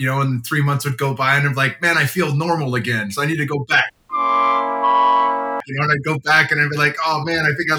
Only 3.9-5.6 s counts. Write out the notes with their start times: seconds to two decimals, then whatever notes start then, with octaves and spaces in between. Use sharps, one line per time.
4.11 A#3 C#4 E4 C6 D6
4.82 B5 C#6